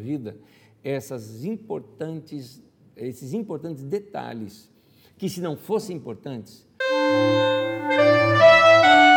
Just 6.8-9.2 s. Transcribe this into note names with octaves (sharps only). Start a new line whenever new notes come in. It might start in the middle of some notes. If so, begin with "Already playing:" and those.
Already playing: C5
D4
A2
D4
A2
D4
C5
A2 D5
A2
D5
G3 E5
A2
D4 F#5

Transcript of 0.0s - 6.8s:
vida essas importantes, esses importantes detalhes que se não fossem importantes,